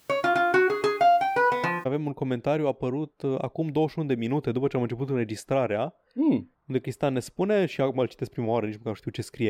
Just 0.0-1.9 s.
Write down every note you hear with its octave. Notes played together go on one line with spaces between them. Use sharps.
C#5
F4
F4
F#4
G#4
G#4
F5
G5
B4
B3
F3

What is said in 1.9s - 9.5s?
avem un comentariu apărut uh, acum 21 de minute după ce am început înregistrarea, Mm. unde Cristian ne spune, și acum îl citesc prima oară, nici nu știu ce scrie